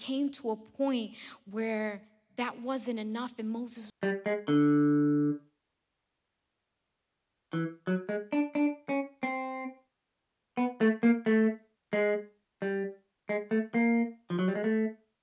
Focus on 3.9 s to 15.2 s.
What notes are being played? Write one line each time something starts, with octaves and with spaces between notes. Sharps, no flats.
G3
G#3
D3
E3
F#3
G#3
D4
D4
C#4
C4
B3
A3
A#3
A3
G#3
G3
G#3
A3
A#3
F3
F#3
G3
G#3
A3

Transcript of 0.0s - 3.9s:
came to a point where that wasn't enough. And Moses